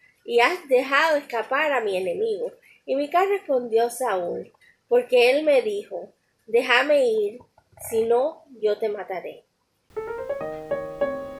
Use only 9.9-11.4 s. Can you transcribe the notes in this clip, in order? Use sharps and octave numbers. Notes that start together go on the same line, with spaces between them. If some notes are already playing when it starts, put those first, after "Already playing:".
A4
A#4
C5
C#5
D#3 D#5
D#3 C#5
C4 C#5